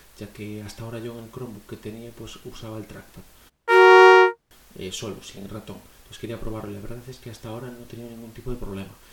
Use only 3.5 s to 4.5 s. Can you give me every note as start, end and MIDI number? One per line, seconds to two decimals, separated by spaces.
3.70 4.24 66
3.70 4.28 70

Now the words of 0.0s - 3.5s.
ya que hasta ahora yo en el Chromebook que tenía pues usaba el trackpad